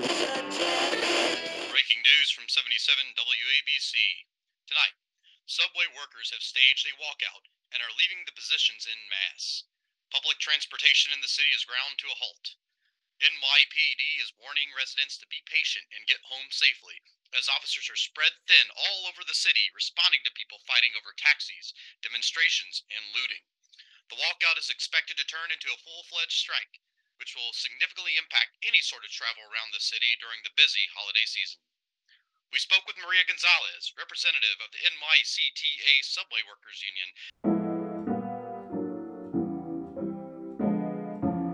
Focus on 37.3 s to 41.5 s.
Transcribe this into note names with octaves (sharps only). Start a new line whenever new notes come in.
A2 F3 G#3 B3 E4
A#2 G3 B3
A2 F#3 A#3 D4 F4
E2 C#3 E3 G3 B3
E3 G3 C4
D3 F3 G#3 B3
E2 C#3 F3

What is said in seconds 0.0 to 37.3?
Breaking news from 77 WABC. Tonight, subway workers have staged a walkout and are leaving the positions in mass. Public transportation in the city is ground to a halt. NYPD is warning residents to be patient and get home safely, as officers are spread thin all over the city responding to people fighting over taxis, demonstrations, and looting. The walkout is expected to turn into a full fledged strike. which will significantly impact any sort of travel around the city during the busy holiday season. We spoke with Maria Gonzalez, representative of the NYCTA Subway Workers Union,